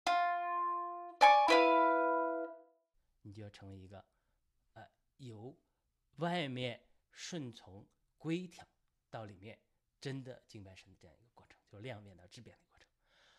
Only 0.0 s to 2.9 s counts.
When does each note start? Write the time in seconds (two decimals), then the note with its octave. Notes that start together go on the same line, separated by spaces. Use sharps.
0.07 F4
1.21 D5 G#5 C#6
1.48 E4 B4 F5